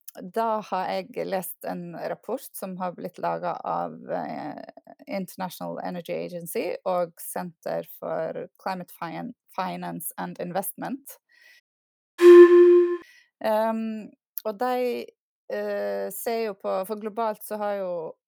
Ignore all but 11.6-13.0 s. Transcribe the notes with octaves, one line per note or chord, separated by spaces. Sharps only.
F4